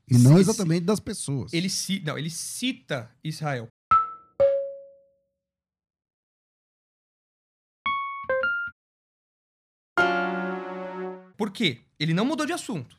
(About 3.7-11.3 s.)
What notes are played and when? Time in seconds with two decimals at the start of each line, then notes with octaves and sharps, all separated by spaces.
3.91 E6
4.40 C#5
7.86 C#6
8.29 C5
8.43 F6
9.97 F#3 C#4 D4 F4 F6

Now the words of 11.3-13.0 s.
Por quê? Ele não mudou de assunto.